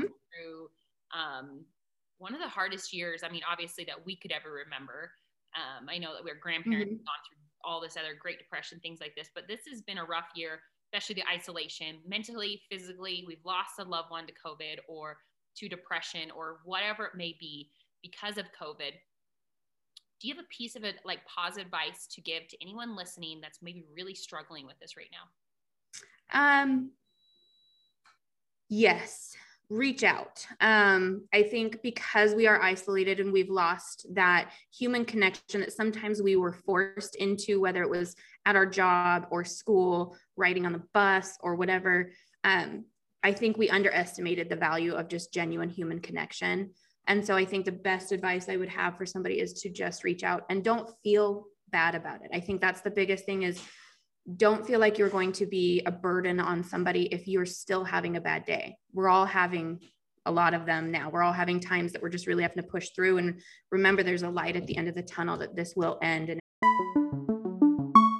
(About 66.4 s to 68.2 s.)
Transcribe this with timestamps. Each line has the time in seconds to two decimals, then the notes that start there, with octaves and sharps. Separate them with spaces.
66.62 A3 B5
66.79 F#3
66.96 D4
67.12 C#3
67.29 A3
67.45 F#3
67.62 D4
67.79 C#3
67.95 A3 C#6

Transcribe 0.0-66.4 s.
mm-hmm. through um, one of the hardest years. I mean, obviously that we could ever remember. Um, I know that we're grandparents mm-hmm. gone through all this other Great Depression, things like this. But this has been a rough year, especially the isolation, mentally, physically. We've lost a loved one to COVID or to depression or whatever it may be because of COVID. Do you have a piece of it, like positive advice to give to anyone listening that's maybe really struggling with this right now? Um, yes reach out. Um, I think because we are isolated and we've lost that human connection that sometimes we were forced into, whether it was at our job or school, riding on the bus or whatever. Um, I think we underestimated the value of just genuine human connection. And so I think the best advice I would have for somebody is to just reach out and don't feel bad about it. I think that's the biggest thing is don't feel like you're going to be a burden on somebody if you're still having a bad day. We're all having a lot of them now. We're all having times that we're just really having to push through. And remember, there's a light at the end of the tunnel that this will end and